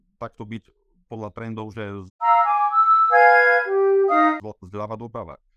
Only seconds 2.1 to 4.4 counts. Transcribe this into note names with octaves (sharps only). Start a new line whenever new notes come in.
F5 A#5 E6
G#5 D6
E6
B4 F5 G#5 G#6
G4
D#4 D#5 F5 D#6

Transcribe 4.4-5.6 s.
zľava doprava.